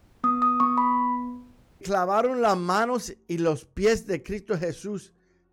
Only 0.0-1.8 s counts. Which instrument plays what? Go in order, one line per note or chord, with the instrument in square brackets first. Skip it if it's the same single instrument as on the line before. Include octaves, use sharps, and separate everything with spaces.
[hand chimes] B3 D#6
D#6
B3 C#6
B5